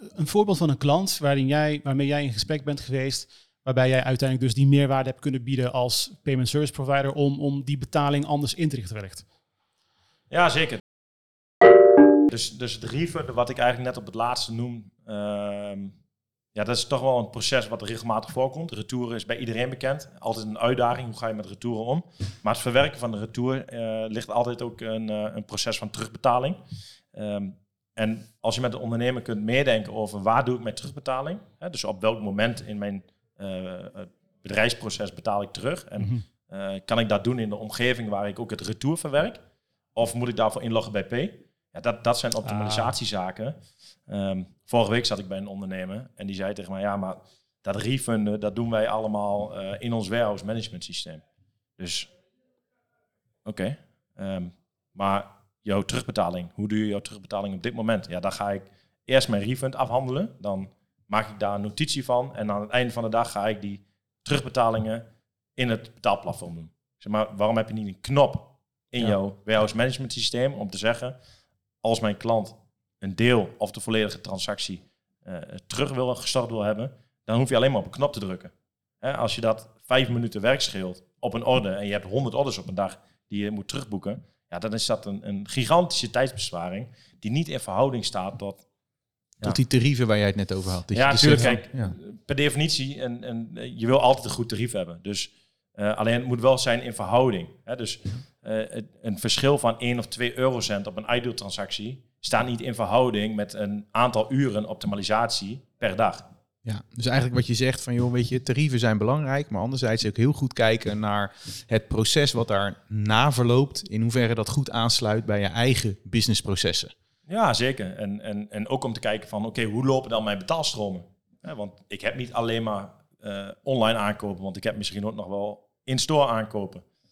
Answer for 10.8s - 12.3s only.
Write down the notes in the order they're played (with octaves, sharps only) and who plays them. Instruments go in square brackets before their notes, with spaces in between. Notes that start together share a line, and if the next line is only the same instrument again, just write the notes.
[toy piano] F#4 A#4 F5 [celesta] G4 D5
[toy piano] D4